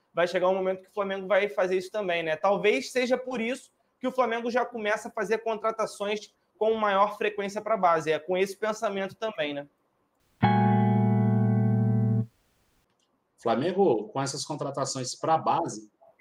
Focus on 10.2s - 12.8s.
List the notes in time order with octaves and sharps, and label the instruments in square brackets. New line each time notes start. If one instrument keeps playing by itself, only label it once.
[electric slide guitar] A#2 G3 A3 F#4 G#5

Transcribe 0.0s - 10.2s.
Vai chegar um momento que o Flamengo vai fazer isso também, né? Talvez seja por isso que o Flamengo já começa a fazer contratações com maior frequência para a base. É com esse pensamento também, né?